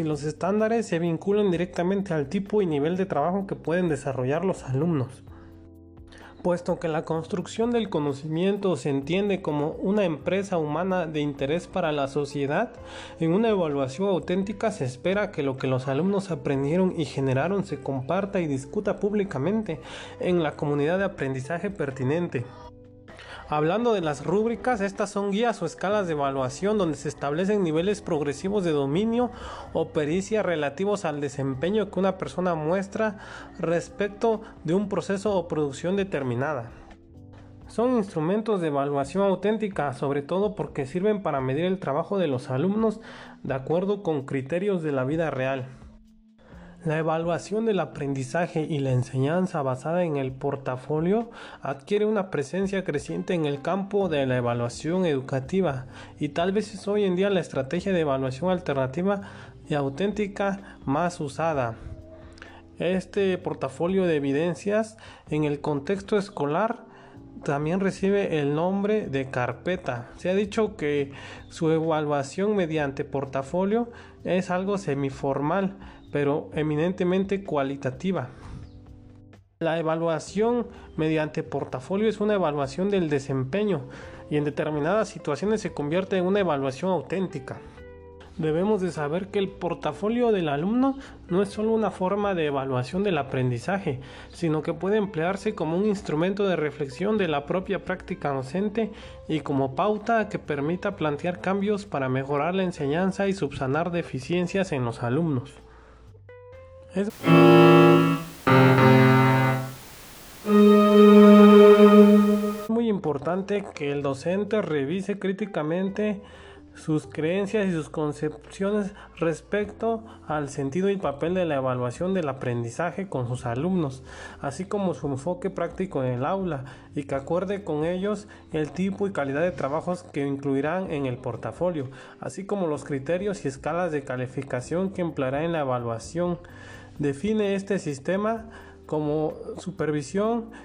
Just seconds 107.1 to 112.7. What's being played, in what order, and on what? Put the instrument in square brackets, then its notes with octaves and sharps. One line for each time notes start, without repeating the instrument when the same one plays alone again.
[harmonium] A#2 [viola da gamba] E3 C#4
[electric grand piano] A#1 C3
A2 C3
[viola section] G#3 A4 D#5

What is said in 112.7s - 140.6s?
muy importante que el docente revise críticamente sus creencias y sus concepciones respecto al sentido y papel de la evaluación del aprendizaje con sus alumnos, así como su enfoque práctico en el aula y que acuerde con ellos el tipo y calidad de trabajos que incluirán en el portafolio, así como los criterios y escalas de calificación que empleará en la evaluación. Define este sistema como supervisión